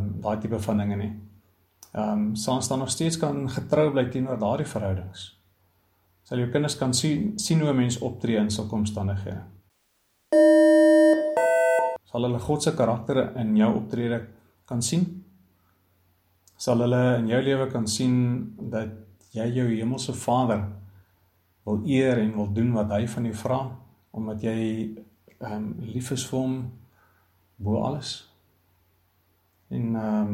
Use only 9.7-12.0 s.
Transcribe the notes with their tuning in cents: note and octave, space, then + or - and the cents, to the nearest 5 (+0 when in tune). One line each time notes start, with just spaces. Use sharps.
E4 -45 D#5 -40
B4 +45 E5 +0 A5 +45